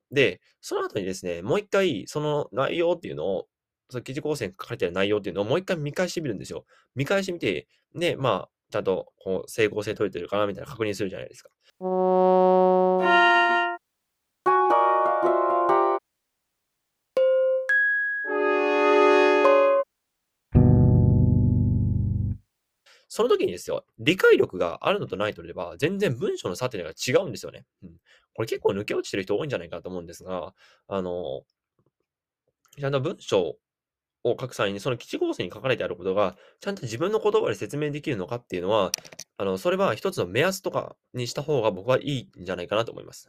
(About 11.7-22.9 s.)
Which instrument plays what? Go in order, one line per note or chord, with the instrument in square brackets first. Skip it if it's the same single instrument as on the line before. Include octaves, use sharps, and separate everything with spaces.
[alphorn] F#3
[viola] F4 A#5
[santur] F#4 G#5
F#4 A#4 D5 D#5
F5
F4 F#4 C5 E5
F5
G4 E5 F#5 A#5
[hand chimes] C5
G#6
[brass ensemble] D4 F#4 G#4
[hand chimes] C#5 C6
[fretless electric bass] G1 D#2 B2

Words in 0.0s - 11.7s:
で、その後にですね、もう一回、その内容っていうのを、その記事構成に書かれてる内容っていうのをもう一回見返してみるんですよ。見返してみて、で、まあ、ちゃんとこう整合性取れてるかなみたいな確認するじゃないですか。